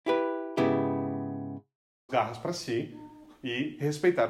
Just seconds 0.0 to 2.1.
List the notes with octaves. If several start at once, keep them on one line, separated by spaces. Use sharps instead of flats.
E4 G4 B4
G#2 C#3 B3 E4 G4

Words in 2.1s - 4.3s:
garras para si e respeitar